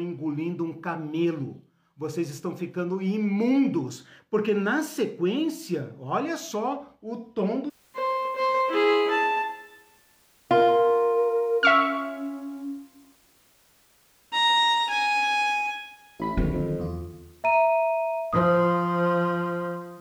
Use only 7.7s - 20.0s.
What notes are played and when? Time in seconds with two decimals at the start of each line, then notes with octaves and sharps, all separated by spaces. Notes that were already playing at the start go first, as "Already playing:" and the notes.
7.95 C5
8.36 C5
8.69 E4 G#4
9.10 A5
10.51 F4 A#4
11.63 C#4 E5 C#6 F6
14.33 A#5
14.89 G#5
16.20 A1 E4 B5 B6
16.37 A#1 D3 D#3 F#3 C4
16.53 F2
16.79 E2 F4
17.44 E5 A#5 D#7
18.33 F3 C5 D#6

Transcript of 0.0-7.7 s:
engolindo um camelo. Vocês estão ficando imundos, porque na sequência, olha só o tom do